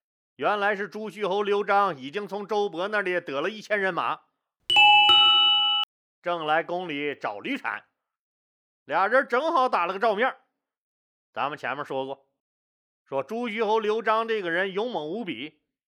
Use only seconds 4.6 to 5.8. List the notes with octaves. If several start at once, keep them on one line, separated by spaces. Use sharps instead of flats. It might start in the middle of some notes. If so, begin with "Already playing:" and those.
F#7
G#5 E7
E6 F#7